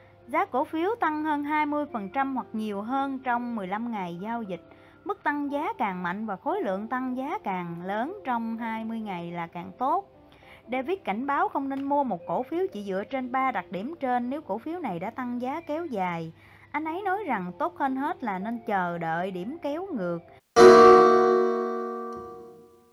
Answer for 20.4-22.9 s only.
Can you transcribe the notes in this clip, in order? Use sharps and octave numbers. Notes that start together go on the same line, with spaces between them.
A#3 D#4 E4 F#4